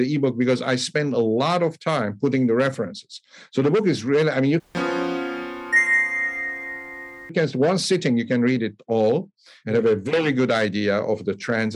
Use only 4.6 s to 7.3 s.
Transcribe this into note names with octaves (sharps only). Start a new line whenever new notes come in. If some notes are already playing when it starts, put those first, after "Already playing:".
F3 B3 C#4
A#6 C7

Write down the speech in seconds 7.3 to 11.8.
can one sitting you can read it all and have a very good idea of the trends